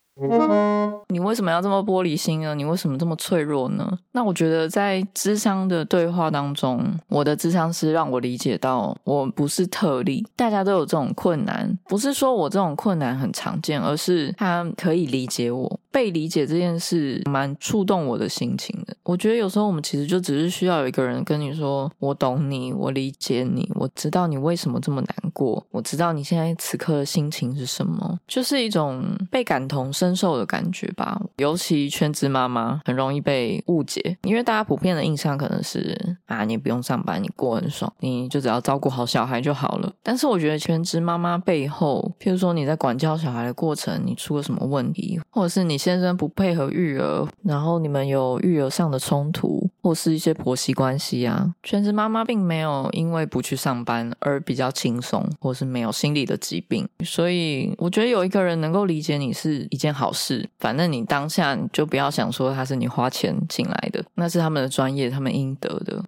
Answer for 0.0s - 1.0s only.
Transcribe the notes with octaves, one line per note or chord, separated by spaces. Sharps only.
C#3
A#3
D#4
G#3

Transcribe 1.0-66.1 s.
你为什么要这么玻璃心呢？你为什么这么脆弱呢？那我觉得在智商的对话当中，我的智商师让我理解到，我不是特例，大家都有这种困难，不是说我这种困难很常见，而是他可以理解我，被理解这件事蛮触动我的心情的。我觉得有时候我们其实就只是需要有一个人跟你说：“我懂你，我理解你，我知道你为什么这么难过，我知道你现在此刻的心情是什么。”就是一种被感同身受的感觉吧。尤其全职妈妈很容易被误解，因为大家普遍的印象可能是啊，你不用上班，你过很爽，你就只要照顾好小孩就好了。但是我觉得全职妈妈背后，譬如说你在管教小孩的过程，你出了什么问题，或者是你先生不配合育儿，然后你们有育儿上的冲突，或是一些婆媳关系啊，全职妈妈并没有因为不去上班而比较轻松，或是没有心理的疾病。所以我觉得有一个人能够理解你是一件好事。反正你当下你就不要想说他是你花钱请来的，那是他们的专业，他们应得的。